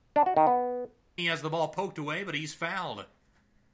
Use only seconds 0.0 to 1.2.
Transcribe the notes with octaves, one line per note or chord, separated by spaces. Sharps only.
D4
F#4
D#3
B3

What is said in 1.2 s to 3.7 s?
He has the ball poked away, but he's fouled.